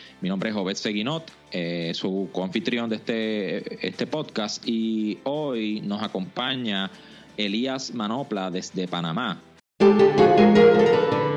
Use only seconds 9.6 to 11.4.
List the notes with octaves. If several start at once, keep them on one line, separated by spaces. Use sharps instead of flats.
G#3 G4 A4
D3 G4 A4
F3 F#4 G#4
G#3 G#4 A#4
F3 G#4 A#4
D3 A4
A#4
D3 A4 B4
D3